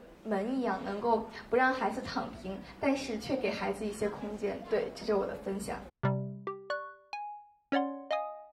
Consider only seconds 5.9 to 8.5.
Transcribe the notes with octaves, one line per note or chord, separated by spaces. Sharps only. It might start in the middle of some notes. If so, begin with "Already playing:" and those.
C3 G3
G4
D5 C#6 F#6
G#5
C#4 C#5 D5 F#5 C6
D#5 F5 G#5 D#6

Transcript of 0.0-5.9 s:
门一样，能够不让孩子躺平，但是却给孩子一些空间。对，这就是我的分享。